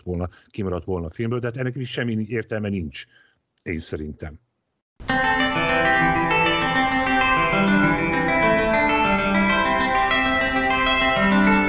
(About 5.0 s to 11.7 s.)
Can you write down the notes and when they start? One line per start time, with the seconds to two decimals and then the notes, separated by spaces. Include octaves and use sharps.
5.10 C4
5.24 A4
5.40 D5
5.55 E3
5.69 C4
5.85 G4
6.01 E3
6.15 E3
6.31 A4
6.46 D5
6.62 C4
6.76 C4
6.92 C4
7.07 G4
7.21 C5
7.36 E3
7.53 G3
7.68 D4
7.83 E3
7.98 E3
8.13 C4
8.28 E4
8.43 A3
8.58 A3
8.73 D4
8.89 A4
9.05 G3
9.19 G3
9.34 E4
9.50 C5
9.65 C4
9.80 C4
9.95 G4
10.11 E5
10.26 C4
10.41 C4
10.56 G4
10.70 C5
10.86 E5
11.01 C4
11.16 G3
11.32 D4
11.47 A4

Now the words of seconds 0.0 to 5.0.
volna, kimaradt volna a filmből, de hát ennek is semmi értelme nincs, én szerintem.